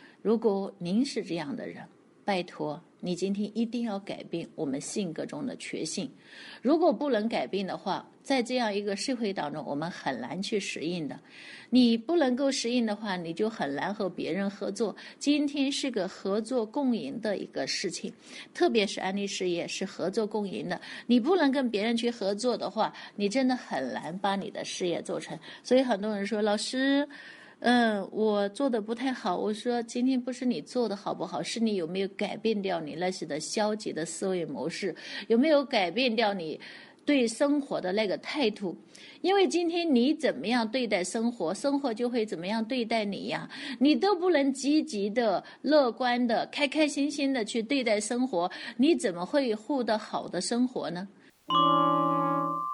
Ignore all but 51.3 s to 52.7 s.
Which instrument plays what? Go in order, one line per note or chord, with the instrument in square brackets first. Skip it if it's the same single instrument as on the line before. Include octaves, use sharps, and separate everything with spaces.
[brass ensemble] E3 C#4 D4 [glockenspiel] C6 D6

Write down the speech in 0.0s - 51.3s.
如果您是这样的人，拜托。你今天一定要改变我们性格中的缺陷，如果不能改变的话，在这样一个社会当中，我们很难去适应的。你不能够适应的话，你就很难和别人合作。今天是个合作共赢的一个事情，特别是安利事业是合作共赢的。你不能跟别人去合作的话，你真的很难把你的事业做成。所以很多人说，老师。嗯，我做的不太好。我说今天不是你做的好不好，是你有没有改变掉你那些的消极的思维模式，有没有改变掉你对生活的那个态度？因为今天你怎么样对待生活，生活就会怎么样对待你呀。你都不能积极的、乐观的、开开心心的去对待生活，你怎么会获得好的生活呢？